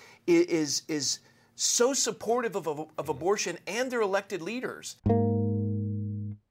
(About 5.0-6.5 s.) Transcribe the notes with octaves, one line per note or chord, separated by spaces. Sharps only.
G#2 A#3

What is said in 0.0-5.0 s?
is is so supportive of, of, of mm-hmm. abortion and their elected leaders.